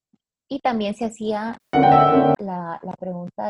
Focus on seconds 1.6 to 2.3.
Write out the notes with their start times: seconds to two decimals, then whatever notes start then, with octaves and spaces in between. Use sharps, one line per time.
1.73 D3 A#3 C#4 F#5
1.83 G5
1.92 E5
2.10 D3 A#3 C#4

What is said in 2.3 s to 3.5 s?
la, la pregunta